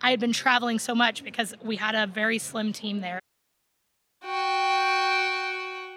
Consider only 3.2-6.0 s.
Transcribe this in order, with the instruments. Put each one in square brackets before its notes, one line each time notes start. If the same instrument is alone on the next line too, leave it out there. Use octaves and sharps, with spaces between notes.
[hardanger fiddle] F#4 G5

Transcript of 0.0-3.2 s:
I had been traveling so much because we had a very slim team there.